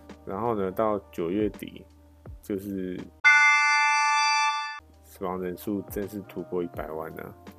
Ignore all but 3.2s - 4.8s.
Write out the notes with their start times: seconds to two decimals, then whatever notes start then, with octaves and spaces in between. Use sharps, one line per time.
3.25 A5 D6 F#6 C7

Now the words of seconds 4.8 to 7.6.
死亡人数正式突破一百万了，